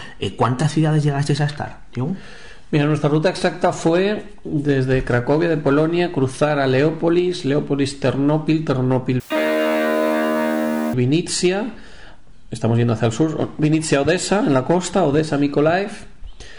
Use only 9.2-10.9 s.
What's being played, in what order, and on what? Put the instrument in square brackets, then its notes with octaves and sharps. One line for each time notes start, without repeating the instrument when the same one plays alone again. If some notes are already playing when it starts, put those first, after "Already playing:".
[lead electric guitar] A#3 D#4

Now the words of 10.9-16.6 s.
Vinitsia, estamos yendo hacia el sur, Vinitsia Odessa en la costa, Odessa Mykolaiv,